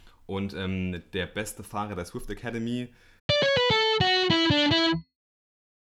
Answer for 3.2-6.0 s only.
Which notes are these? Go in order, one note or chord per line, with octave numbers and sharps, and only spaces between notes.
D5
C#5
B4
A4
F#4
E4
D4
E4